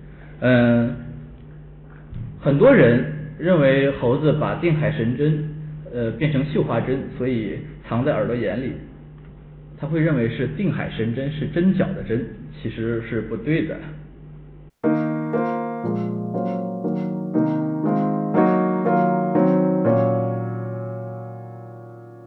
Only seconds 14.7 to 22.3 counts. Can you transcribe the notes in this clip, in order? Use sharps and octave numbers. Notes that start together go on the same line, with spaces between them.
D#3 A#3 D#4
A#3 F4 C5
A#2 F3 G#3
F#3 A#3 C#4 F4 C5
D#3 F#3 A#3
C3 D#3 A#3 D#4
D#3 G#3 C4 F4
F#3 A#3 D#4 F#4 C#5
D#3 F#3 A#3 F4
D#3 F#3 C4
A#2 F#3 C#4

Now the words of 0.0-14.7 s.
嗯，很多人认为猴子把定海神针呃变成绣花针，所以藏在耳朵眼里。他会认为是定海神针是针脚的针，其实是不对的。